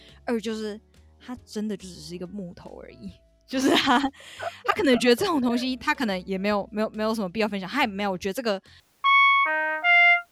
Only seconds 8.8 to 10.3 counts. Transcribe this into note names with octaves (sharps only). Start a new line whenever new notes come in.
C#6
D#4
F5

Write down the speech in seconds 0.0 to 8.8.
二就是他真的就只是一个木头而已。就是他，他可能觉得这种东西，他可能也没有没有没有什么必要分享，他也没有觉得这个